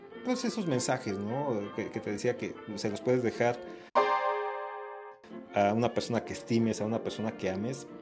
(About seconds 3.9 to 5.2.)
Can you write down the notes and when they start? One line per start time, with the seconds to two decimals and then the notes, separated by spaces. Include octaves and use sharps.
3.95 G#4 C5 D5 G5 A#5 C6